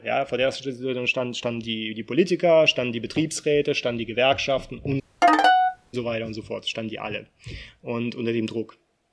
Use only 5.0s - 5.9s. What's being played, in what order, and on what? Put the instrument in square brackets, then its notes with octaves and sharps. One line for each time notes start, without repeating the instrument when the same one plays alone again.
[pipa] F4
D#4
A4
G5
F#5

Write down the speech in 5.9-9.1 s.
so weiter und so fort. Standen die alle. Und unter dem Druck.